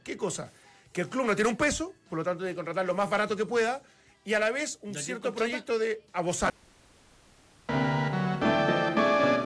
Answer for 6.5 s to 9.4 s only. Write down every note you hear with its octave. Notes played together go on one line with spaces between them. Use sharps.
D2 C3 A#3 B4
F#3
D2 E3 A3 A4 D5 G5
E3 F3 D#5
A3 D4 G#4 D5 C#6
B2 C#4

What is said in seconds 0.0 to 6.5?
¿Qué cosa? Que el club no tiene un peso, por lo tanto tiene que contratar lo más barato que pueda, y a la vez un cierto proyecto de a Bozán.